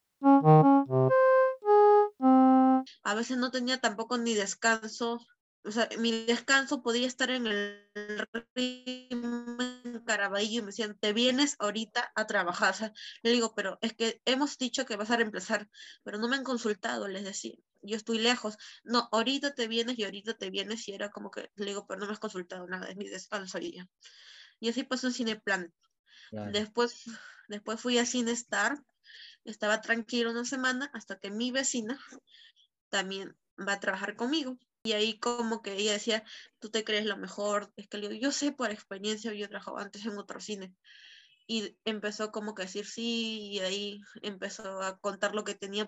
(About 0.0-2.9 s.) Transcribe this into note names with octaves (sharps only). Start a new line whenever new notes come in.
C#4
D#3
C#4
C3
C5
G#4
C4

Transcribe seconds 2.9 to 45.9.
A veces no tenía tampoco ni descanso. O sea, mi descanso podía estar en el en Caraballo y me decían, te vienes ahorita a trabajar. O sea, le digo, pero es que hemos dicho que vas a reemplazar, pero no me han consultado, les decía. Yo estoy lejos. No, ahorita te vienes y ahorita te vienes y era como que le digo, pero no me has consultado nada, es mi descanso y ya. Y así pasó en Cineplan. Claro. Después, después fui a Cinestar, estaba tranquila una semana hasta que mi vecina también va a trabajar conmigo. Y ahí como que ella decía, tú te crees lo mejor, es que le digo, yo sé por experiencia, yo trabajaba antes en otro cine. Y empezó como que a decir sí, y ahí empezó a contar lo que tenía